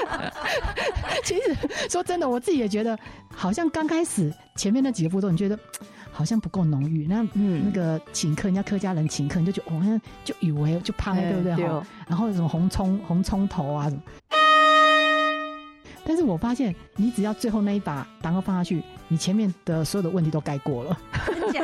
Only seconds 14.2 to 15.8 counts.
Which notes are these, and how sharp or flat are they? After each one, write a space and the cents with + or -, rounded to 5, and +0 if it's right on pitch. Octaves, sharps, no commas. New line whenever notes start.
D4 +0 D#5 +0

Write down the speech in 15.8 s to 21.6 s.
但是我发现，你只要最后那一把当欧放下去，你前面的所有的问题都盖过了。